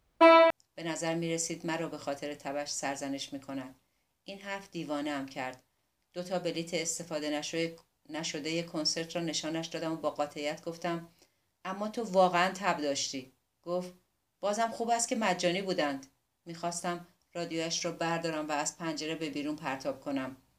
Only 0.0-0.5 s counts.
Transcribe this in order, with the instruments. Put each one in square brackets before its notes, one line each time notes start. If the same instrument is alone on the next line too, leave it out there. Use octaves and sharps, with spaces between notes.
[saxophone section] E4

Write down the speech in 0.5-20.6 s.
به نظر می رسید مرا به خاطر تبش سرزنش می کند. این حرف دیوانه هم کرد. دو تا بلیت استفاده نشده, کنسرت را نشانش دادم و با قاطعیت گفتم اما تو واقعا تب داشتی. گفت بازم خوب است که مجانی بودند. می‌خواستم رادیویش را بردارم و از پنجره به بیرون پرتاب کنم.